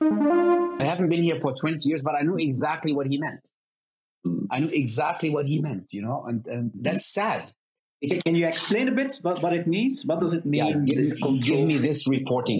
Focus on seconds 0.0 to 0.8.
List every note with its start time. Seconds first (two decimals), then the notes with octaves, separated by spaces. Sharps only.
0.01 D#4
0.11 G#3
0.20 D4
0.30 F4